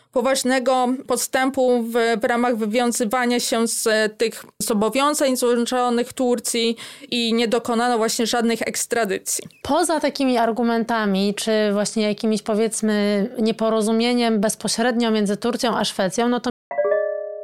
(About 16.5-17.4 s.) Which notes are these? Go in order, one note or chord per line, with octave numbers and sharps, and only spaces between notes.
F5
D5
G#4
D#5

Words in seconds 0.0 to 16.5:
poważnego postępu w, w ramach wywiązywania się z tych zobowiązań złożonych Turcji i nie dokonano właśnie żadnych ekstradycji. Poza takimi argumentami, czy właśnie jakimiś powiedzmy nieporozumieniem bezpośrednio między Turcją a Szwecją, no to